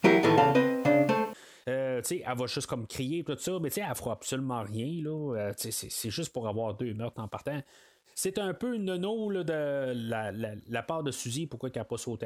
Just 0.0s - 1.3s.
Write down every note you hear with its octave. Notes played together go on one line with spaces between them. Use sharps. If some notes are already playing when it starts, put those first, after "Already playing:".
E3 F#3 E4 G4 A#4
A2 D#3 E3 A3
E2 C#3 A4 F5 A5
C4 B4 D#5
C#3 D4
A3 C5